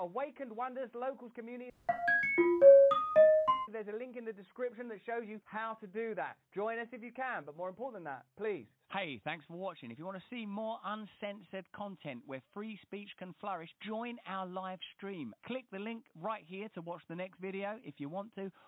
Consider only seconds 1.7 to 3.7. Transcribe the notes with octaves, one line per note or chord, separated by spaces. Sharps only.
F5
G#6
C#7
F4
C#5
D#6
D#5
C6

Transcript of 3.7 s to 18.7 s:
There's a link in the description that shows you how to do that. Join us if you can, but more important than that, please Hey, thanks for watching. If you want to see more uncensored content where free speech can flourish, join our live stream. Click the link right here to watch the next video if you want to,